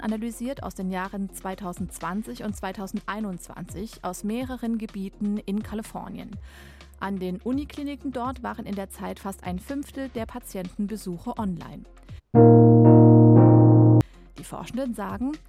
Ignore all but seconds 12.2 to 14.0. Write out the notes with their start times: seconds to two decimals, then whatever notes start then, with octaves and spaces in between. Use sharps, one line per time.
12.34 A#2 A#3 D#4
12.85 A#2 A#3 D#4
13.35 A#2 F3 C4 D#4